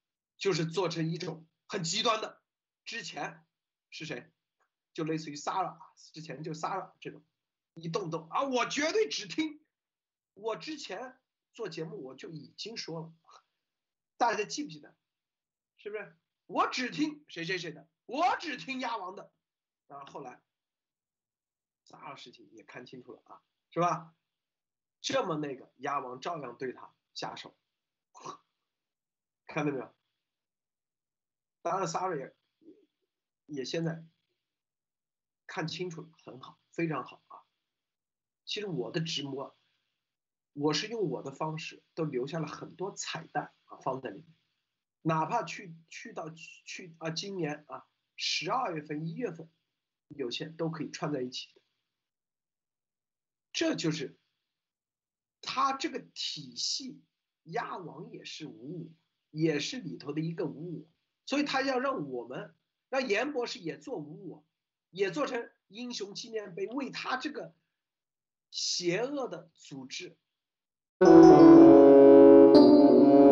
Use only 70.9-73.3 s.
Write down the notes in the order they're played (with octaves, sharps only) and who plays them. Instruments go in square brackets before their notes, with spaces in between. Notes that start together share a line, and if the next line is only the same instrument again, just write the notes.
[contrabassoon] F#3
[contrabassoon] E3 [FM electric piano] F#4
[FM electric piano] F#4
[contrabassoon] D3
[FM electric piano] E4
[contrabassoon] C#3
C#3
[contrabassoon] B2 [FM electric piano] D4
[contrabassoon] C#3
B2
C#3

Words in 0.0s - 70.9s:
就是做成一种很极端的。之前是谁？就类似于 Sara，之前就 Sara 这种，一动动啊，我绝对只听。我之前做节目我就已经说了，大家记不记得？是不是？我只听谁谁谁的，我只听鸭王的。然后后来，Sara 事情也看清楚了啊，是吧？这么那个鸭王照样对他下手，看到没有？当然，Sara 也 也现在。看清楚了，很好，非常好啊！其实我的直播，我是用我的方式，都留下了很多彩蛋啊，放在里面。哪怕去去到去啊，今年啊，十二月份、一月份，有些都可以串在一起的。这就是他这个体系，鸭王也是五五，也是里头的一个五五，所以他要让我们，让严博士也做五五。也做成英雄纪念碑，为他这个邪恶的组织